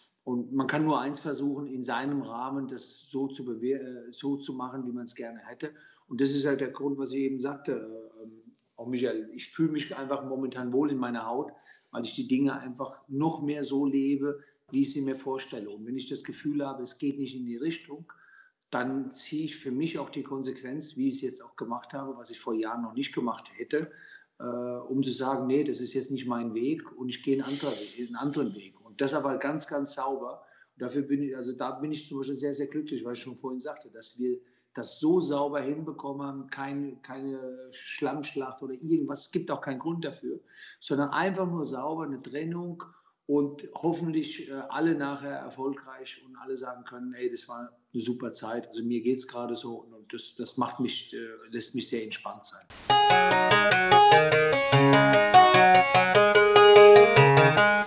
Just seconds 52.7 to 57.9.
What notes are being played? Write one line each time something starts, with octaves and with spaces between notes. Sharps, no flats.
G#4
F#3
D#4
G#3
F#3
G#4
D#3
D#3
C#4
C#3
G#3
D#4
F#4
F#3
C#4
F#3
G#3
G#3
G#4
G#3
A#3
C#3
D#3
G#3